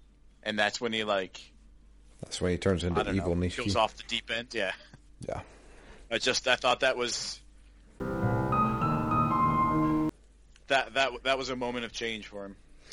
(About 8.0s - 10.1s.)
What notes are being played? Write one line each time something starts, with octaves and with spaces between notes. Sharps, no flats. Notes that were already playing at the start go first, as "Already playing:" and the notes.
Already playing: C2 C3 E3
C2
A3 D#6
D#2 E6
D#2 D#6
C6
D#2
C6
D#3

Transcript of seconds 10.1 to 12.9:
that that that was a moment of change for him